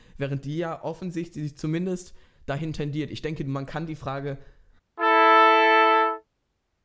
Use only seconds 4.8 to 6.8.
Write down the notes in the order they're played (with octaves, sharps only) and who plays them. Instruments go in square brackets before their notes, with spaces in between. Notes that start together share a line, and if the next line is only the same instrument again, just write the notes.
[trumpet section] E4 A4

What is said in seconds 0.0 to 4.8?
während die ja offensichtlich zumindest dahin tendiert. Ich denke, man kann die Frage